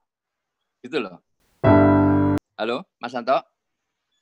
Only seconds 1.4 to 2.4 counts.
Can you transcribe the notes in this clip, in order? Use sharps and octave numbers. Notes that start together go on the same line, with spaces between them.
G1 G2 D3 G3 E4 E5